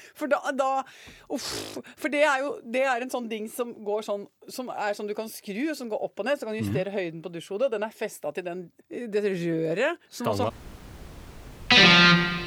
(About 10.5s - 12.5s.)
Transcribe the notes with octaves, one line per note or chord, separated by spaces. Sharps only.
B3
G3
F3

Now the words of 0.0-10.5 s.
for da, da uff, For det er jo det er en sånn ding som går sånn Som er sånn du kan skru, som går opp og ned. Så kan du justere høyden på dusjhodet. Den er festa til den, det røret som Stanga.